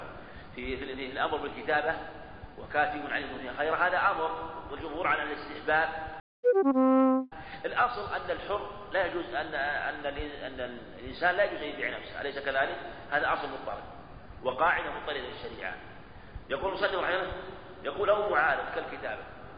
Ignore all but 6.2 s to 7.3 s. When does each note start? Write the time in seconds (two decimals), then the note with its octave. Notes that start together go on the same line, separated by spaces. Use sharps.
6.44 B4
6.54 G4
6.64 C#4
6.74 C4